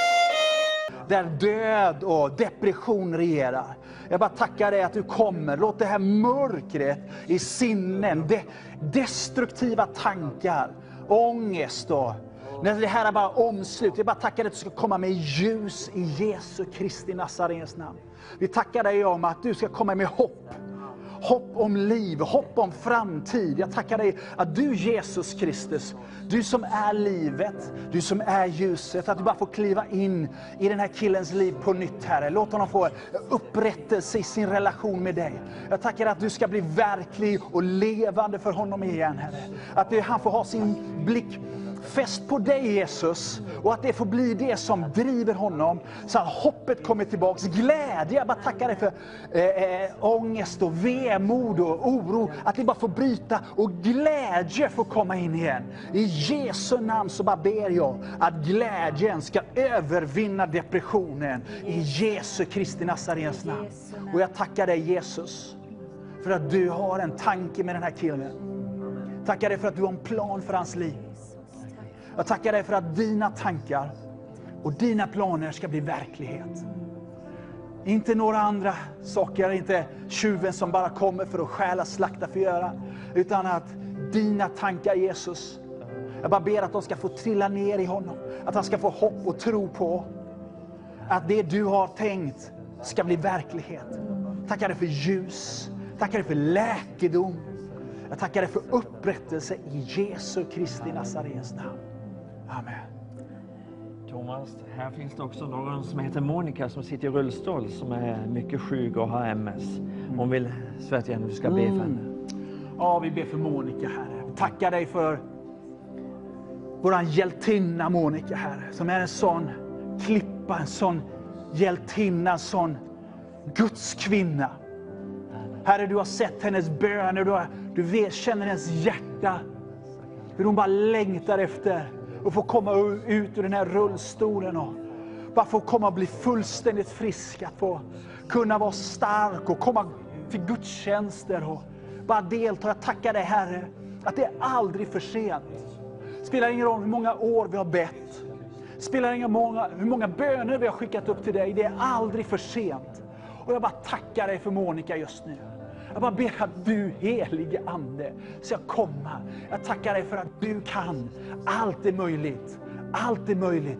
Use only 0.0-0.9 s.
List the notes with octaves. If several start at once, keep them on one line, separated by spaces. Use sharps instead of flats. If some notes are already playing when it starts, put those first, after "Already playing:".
Already playing: F5
D#5